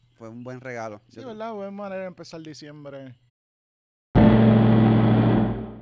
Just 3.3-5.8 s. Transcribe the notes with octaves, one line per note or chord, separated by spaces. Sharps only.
G#1 A#2 G3 A3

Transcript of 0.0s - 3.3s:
fue un buen regalo. Sí, Yo- ¿verdad? Buena manera de empezar diciembre.